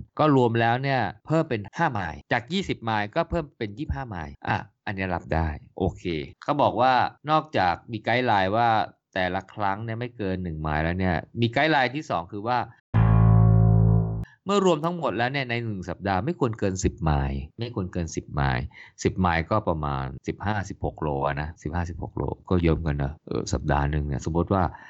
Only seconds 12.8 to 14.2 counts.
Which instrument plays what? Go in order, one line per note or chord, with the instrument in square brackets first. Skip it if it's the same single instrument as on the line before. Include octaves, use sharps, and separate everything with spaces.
[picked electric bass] A1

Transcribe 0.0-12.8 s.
ก็รวมแล้วเนี่ยเพิ่มเป็น 5 ไมล์จาก 20 ไมล์ก็เพิ่มเป็น 25 ไมล์อะอันนี้รับได้ โอเค เขาบอกว่า นอกจากมี guideline ว่า แต่ละครั้งเนี่ยไม่เกิน 1 ไมล์แล้วเนี่ยมี guideline ที่ 2 คือว่า